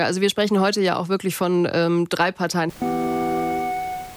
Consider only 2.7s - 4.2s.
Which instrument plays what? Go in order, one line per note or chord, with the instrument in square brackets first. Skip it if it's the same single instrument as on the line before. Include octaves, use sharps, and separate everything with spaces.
[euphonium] E3 [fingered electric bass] B3 [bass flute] G4 [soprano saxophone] F#5